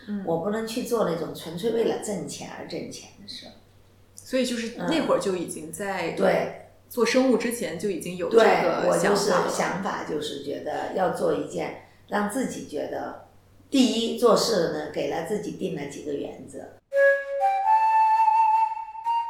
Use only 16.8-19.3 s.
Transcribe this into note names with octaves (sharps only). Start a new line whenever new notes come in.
C#5
G5
A5
A#5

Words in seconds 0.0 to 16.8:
嗯我不能去做那种纯粹为了挣钱而挣钱的事。所以就是那会儿就已经在对。做生物之前就已经有这对，个我就是想法。想法就是觉得要做一件让自己觉得，第一做事呢给了自己定了几个原则。